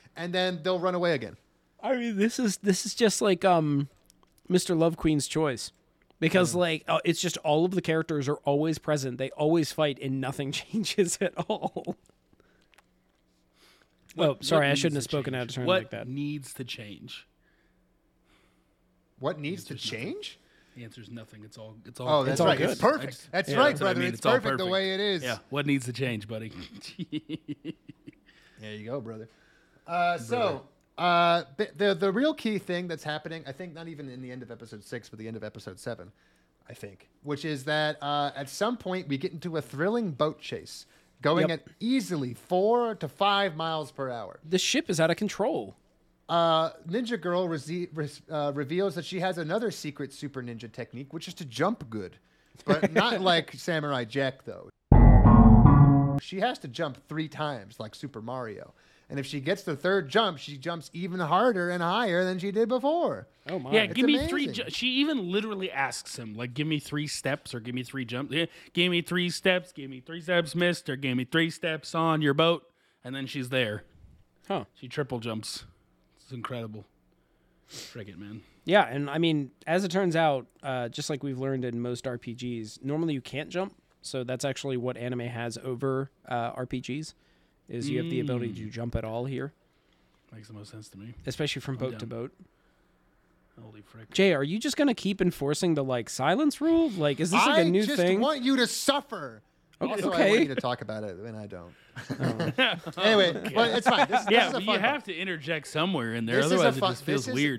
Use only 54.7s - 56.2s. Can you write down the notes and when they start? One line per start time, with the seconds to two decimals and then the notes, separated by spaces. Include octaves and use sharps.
54.91 F#1 G#2
55.24 F#1 A#2 A3
55.64 C#3 C#4